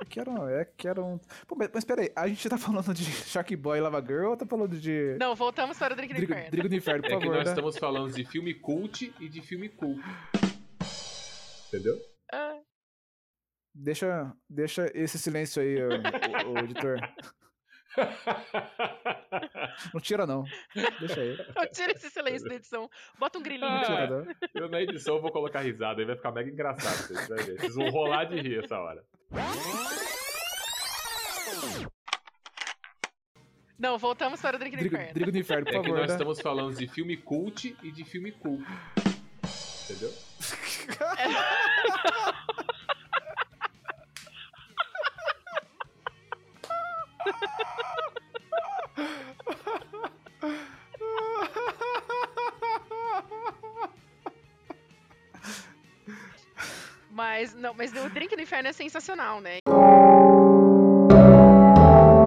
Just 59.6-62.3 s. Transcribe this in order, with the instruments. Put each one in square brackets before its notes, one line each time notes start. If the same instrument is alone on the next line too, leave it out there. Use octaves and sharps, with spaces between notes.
[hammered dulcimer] C#3 F3 G3
[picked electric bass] C2 G3 [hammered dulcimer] B4 C#5 E5
[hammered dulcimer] G#5 B5
[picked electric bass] D#2 [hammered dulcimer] C3 A3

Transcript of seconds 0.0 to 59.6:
Que era, um- é, que era um. Pô, mas, mas peraí, a gente tá falando de Shark Boy e Lava Girl ou tá falando de. Não, voltamos para o Drink do Inferno. Drigo do Inferno, por É que favor. nós né? estamos falando de filme cult e de filme cool. Entendeu? Ah, Deixa, deixa esse silêncio aí, ô, ô, ô, editor. Não tira, não. Deixa aí. não, tira esse silêncio da edição. Bota um grilinho. Não Ah, tira, não. Eu na edição eu vou colocar risada, aí vai ficar mega engraçado. Vocês, vai ver. Vocês vão rolar de rir essa hora. Não, voltamos para o Drink do Drigo, Inferno. Drigo do Inferno, por É que nós né? estamos falando de filme cult e de filme cool. Entendeu? Mas, não, mas o Drink do Inferno é sensacional, né?